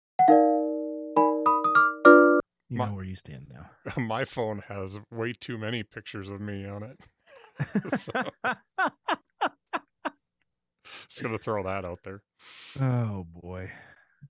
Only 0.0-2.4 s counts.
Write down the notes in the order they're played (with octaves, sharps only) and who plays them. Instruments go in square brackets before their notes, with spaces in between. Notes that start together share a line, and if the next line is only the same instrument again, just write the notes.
[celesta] F#5
D#4 A#4 D5 F5
D#4 A#4 D5 G#5 B5
B5 D#6
D#6
D6 F6
D4 F4 B4 D5 D6 F6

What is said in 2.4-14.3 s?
you My- know where you stand now. my phone has way too many pictures of me on it. so, just gonna throw that out there. oh boy.